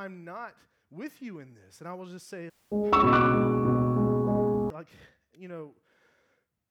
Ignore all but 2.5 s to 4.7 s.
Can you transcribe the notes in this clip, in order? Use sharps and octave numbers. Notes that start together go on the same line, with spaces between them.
G#3
C#6 E6
B2
D6 F#6
G#3
B2
G#3
G#3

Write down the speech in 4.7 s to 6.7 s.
like, you know,